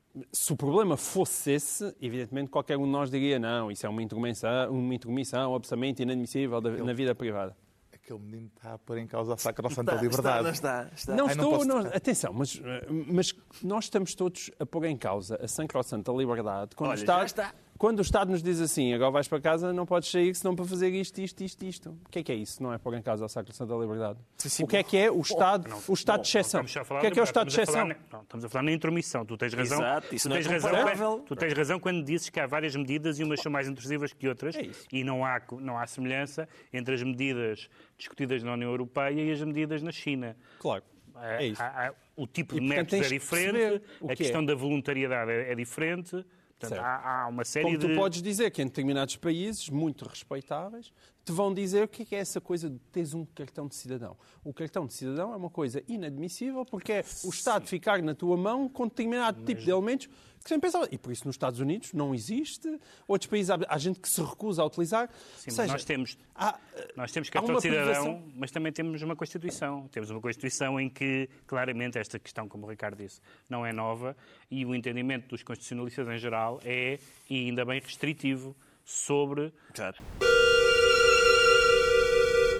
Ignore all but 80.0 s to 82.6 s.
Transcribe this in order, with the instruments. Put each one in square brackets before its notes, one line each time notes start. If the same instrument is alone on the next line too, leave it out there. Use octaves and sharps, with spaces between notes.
[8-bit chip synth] G4 A#4 B4 [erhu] F6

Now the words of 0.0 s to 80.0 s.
se o problema fosse esse, evidentemente qualquer um de nós diria não, isso é uma intermissão, uma intermissão absolutamente inadmissível na vida privada aquele menino está a pôr em causa a sacrossanta liberdade. Está, está, está. Não Ai, estou, não não, atenção, mas, mas nós estamos todos a pôr em causa a sacrossanta liberdade quando, Olha, está, está. Quando o Estado nos diz assim, agora vais para casa, não podes sair senão para fazer isto, isto, isto, isto. O que é que é isso? Não é pôr em causa a sacrossanta liberdade? Sim, sim, o que é que é o Estado, não, o estado de exceção? O que é que é o Estado de exceção? Não, estamos a falar na intromissão. Tu tens razão. Exato, isso tu tens, é razão, tu tens razão quando dizes que há várias medidas e umas são mais intrusivas que outras é e não há, não há semelhança entre as medidas discutidas na União Europeia e as medidas na China. Claro. É, é isso. Há, há, o tipo e, de métodos é diferente, a questão é. da voluntariedade é, é diferente. Portanto, há, há, uma série Como de... tu podes dizer que em determinados países, muito respeitáveis, te vão dizer o que é essa coisa de teres um cartão de cidadão. O cartão de cidadão é uma coisa inadmissível porque é o Estado Sim. ficar na tua mão com determinado Mas... tipo de elementos que sempre pensava. E por isso nos Estados Unidos não existe. Outros países há, há gente que se recusa a utilizar. Sim, seja, nós temos, há, nós temos cartão de cidadão, mas também temos uma Constituição. Temos uma Constituição em que, claramente, esta questão, como o Ricardo disse, não é nova e o entendimento dos constitucionalistas em geral é, e ainda bem, restritivo sobre Exato.